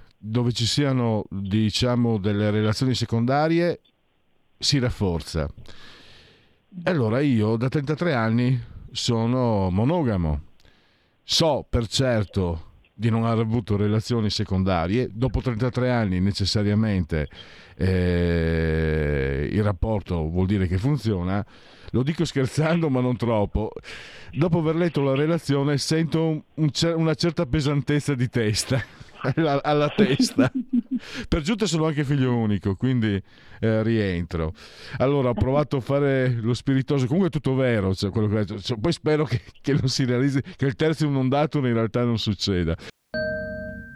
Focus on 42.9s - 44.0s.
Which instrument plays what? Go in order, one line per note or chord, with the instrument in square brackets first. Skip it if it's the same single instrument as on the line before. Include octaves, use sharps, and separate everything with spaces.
[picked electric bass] F#1 C2 A#3 [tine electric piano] D#5 [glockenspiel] G6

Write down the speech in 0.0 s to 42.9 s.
dove ci siano, diciamo, delle relazioni secondarie si rafforza. Allora io da 33 anni sono monogamo. So per certo di non aver avuto relazioni secondarie, dopo 33 anni necessariamente eh, il rapporto vuol dire che funziona, lo dico scherzando ma non troppo, dopo aver letto la relazione sento un, un, una certa pesantezza di testa alla testa. Per giunta sono anche figlio unico, quindi eh, rientro. Allora ho provato a fare lo spiritoso, comunque è tutto vero, cioè, che, cioè, poi spero che, che, non si realizzi, che il terzo inondato in realtà non succeda.